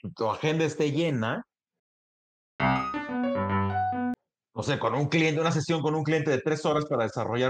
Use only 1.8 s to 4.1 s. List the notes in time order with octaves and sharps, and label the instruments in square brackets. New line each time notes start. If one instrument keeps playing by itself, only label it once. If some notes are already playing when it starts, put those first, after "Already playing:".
[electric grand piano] C2
D#6
D4
B3
C#5
G2
G2
F#5
B3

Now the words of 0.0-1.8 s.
tu agenda esté llena,